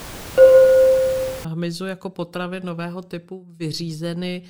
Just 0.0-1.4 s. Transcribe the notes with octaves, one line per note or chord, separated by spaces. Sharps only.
C5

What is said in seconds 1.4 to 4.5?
hmyzu jako potravy nového typu vyřízeny